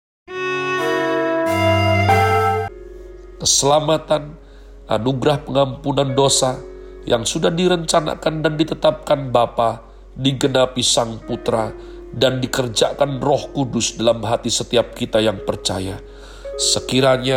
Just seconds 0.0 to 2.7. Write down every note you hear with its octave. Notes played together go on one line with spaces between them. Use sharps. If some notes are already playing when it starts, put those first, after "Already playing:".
C#3 F#4
E4 A#4
G2 E5 F5
A4 G5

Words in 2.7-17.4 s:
Keselamatan, anugerah pengampunan dosa yang sudah direncanakan dan ditetapkan Bapa digenapi Sang Putra dan dikerjakan Roh Kudus dalam hati setiap kita yang percaya. Sekiranya